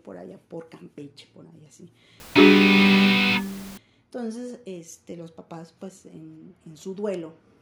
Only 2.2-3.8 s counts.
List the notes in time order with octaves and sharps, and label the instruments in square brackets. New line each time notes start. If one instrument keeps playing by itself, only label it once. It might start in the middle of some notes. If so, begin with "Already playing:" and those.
[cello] G3 [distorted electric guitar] B3 D#4 [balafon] D4 F#4 G#4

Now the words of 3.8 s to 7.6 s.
Entonces, este, los papás, pues, en, su duelo,